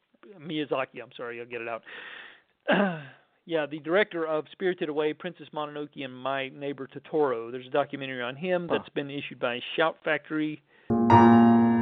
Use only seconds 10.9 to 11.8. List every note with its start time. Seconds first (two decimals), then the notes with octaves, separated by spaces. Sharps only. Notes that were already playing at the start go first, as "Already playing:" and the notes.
Already playing: A#2 G#3
11.10 A#2 A#5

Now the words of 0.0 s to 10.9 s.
Miyazaki. I'm sorry, I'll get it out. yeah, the director of Spirited Away, Princess Mononoke, and My Neighbor Totoro. There's a documentary on him that's been issued by Shout Factory.